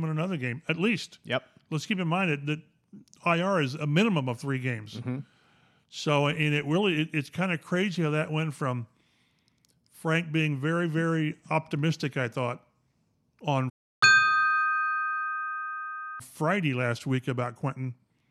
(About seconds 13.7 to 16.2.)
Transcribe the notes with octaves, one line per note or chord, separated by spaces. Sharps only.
D#6 G6 D#7